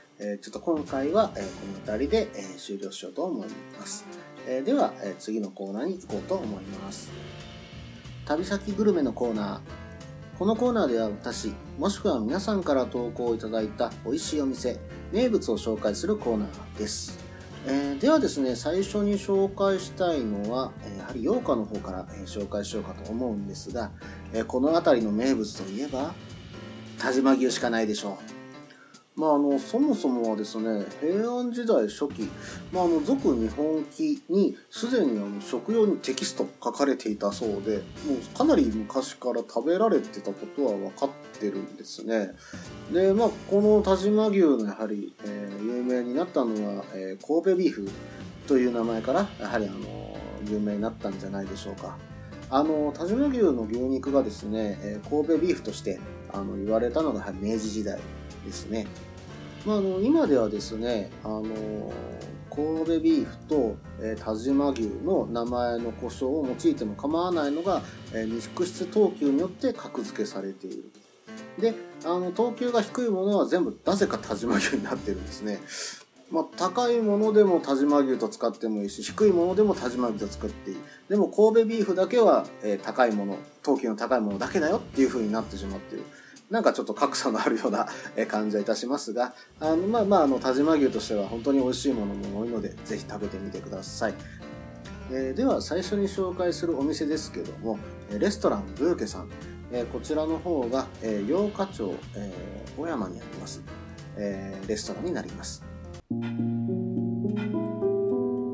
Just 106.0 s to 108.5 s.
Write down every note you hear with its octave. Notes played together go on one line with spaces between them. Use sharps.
A#2
A#2
F#3
A#2
G#3
E4
G4
B3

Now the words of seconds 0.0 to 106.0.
えちょっと今回は、えこの辺りで、え終了しようと思います。えでは、え次のコーナーに行こうと思います。旅先グルメのコーナー。このコーナーでは私、もしくは皆さんから投稿いただいた美味しいお店、名物を紹介するコーナーです。えーではですね、最初に紹介したいのは、えやはり洋歌の方から、え紹介しようかと思うんですが、えこの辺りの名物といえば、田島牛しかないでしょう。まあ、あのそもそもはですね平安時代初期、まあ、あの俗日本記にすでにあの食用にテキスト書かれていたそうでもうかなり昔から食べられてたことは分かってるんですね。でまあこの田島牛のやはり、えー有名になったのは、えー神戸ビーフという名前からやはりあの有名になったんじゃないでしょうか。あの田島牛の牛肉がですね、えー神戸ビーフとしてあの言われたのがやはり明治時代。ですね。まあ、あの今ではですね、あの神戸ビーフと、えー田島牛の名前の故障を用いても構わないのが、えー肉質等級によって格付けされている。で、あの等級が低いものは全部なぜか田島牛になってるんですね。まあ、高いものでも田島牛と使ってもいいし低いものでも田島牛と使っていいでも神戸ビーフだけは、えー高いもの等級の高いものだけだよっていう風になってしまっているなんかちょっと格差のあるような感じはいたしますがあのまあまああの田島牛としては本当に美味しいものも多いのでぜひ食べてみてください、えーでは最初に紹介するお店ですけどもレストランブーケさん、えこちらの方が、えー、洋華町、えー小山にあります、えレストランになります。